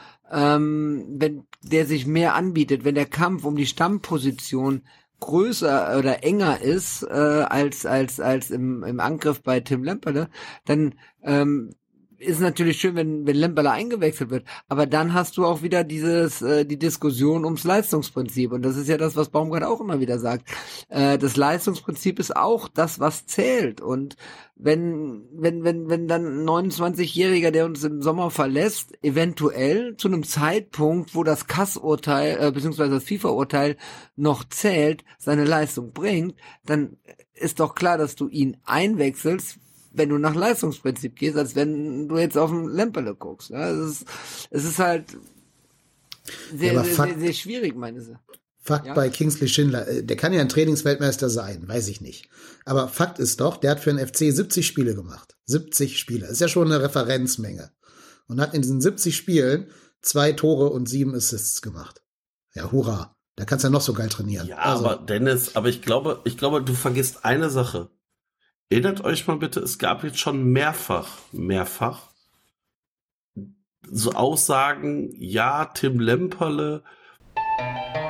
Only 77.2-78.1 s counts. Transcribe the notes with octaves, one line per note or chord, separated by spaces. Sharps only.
A5
B2
G5
D#3